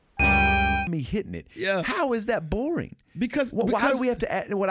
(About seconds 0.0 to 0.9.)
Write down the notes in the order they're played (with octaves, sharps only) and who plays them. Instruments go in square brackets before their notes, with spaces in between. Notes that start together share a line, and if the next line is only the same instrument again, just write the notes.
[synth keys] C#2 F#2 G3 [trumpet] G5 [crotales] D#7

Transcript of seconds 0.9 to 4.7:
me hitting it? Yeah. How is that boring? Because- Wh- why do we have to? Add, what